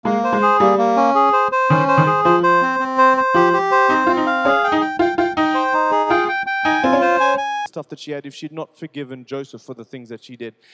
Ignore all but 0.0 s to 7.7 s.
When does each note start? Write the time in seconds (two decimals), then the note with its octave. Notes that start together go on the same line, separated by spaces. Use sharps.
0.05 G#3 A#3
0.24 C5
0.33 G#3
0.42 G#4
0.60 G3 A#3
0.78 A#3
0.97 C#4
1.15 G#4
1.33 C5
1.52 C5
1.70 D#3 C#4
1.88 C5
1.98 D#3
2.07 G#4
2.25 F3 C5
2.43 C5
2.62 C4
2.79 C4
2.98 C5
3.17 C5
3.34 F3 G4
3.53 G4
3.71 C5
3.89 C4 D#4
4.07 C4 F4
4.17 D#4
4.26 F5
4.45 C#4 G#4
4.64 G5
4.72 D#4
4.81 G5
4.99 F4 G5
5.18 F4 G5
5.37 D#4 G5
5.54 C5
5.74 D#4
5.91 G#4
6.10 F4 G5
6.28 G5
6.47 G5
6.64 D#4 G#5
6.83 C4 F4
6.93 C#4
7.01 C5
7.20 G#5
7.38 G#5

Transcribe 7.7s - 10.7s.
stuff that she had if she'd not forgiven Joseph for the things that she did.